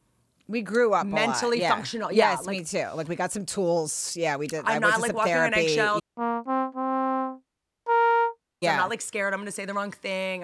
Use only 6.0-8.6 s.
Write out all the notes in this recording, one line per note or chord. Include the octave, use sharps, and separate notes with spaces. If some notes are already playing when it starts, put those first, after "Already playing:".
A#3
C4
C4
A#4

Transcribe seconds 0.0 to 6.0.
We grew up Mentally yeah. functional, yeah, Yes, me too. Like we got some tools. Yeah, we did. I'm not like walking on eggshells.